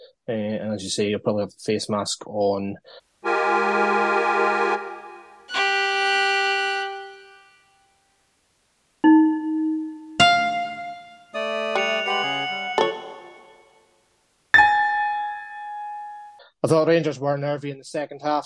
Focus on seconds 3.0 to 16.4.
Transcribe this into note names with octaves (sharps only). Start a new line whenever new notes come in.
G#3 F4 G4 A#4 G#5
G4 F#6
D#4
F5
A3 D5 E5 D#6
G3 F#6 C#7 F7
G#3 G4 B4 F#5 C#7 F#7
C#3 G#4
G3
D3 F#3 F4 A4 C#5
G#5 A6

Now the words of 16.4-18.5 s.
I thought Rangers were nervy in the second half.